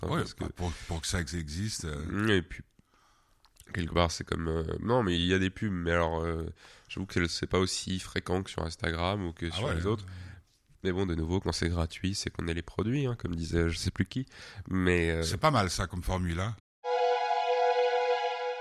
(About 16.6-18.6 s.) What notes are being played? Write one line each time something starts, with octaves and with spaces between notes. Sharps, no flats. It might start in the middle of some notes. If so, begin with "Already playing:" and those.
B4 F5 F#5 G#5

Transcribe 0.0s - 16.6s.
hein, Ouais, parce que... bah, pour pour que ça existe. euh, Et puis, quelque part, c'est comme... euh, Non, mais il y a des pubs, mais alors, euh, j'avoue que c'est pas aussi fréquent que sur Instagram ou que ah sur ouais, les autres. Mais bon, de nouveau, quand c'est gratuit, c'est qu'on est les produits, hein, comme disait je sais plus qui. Mais... euh, C'est pas mal ça comme formule là.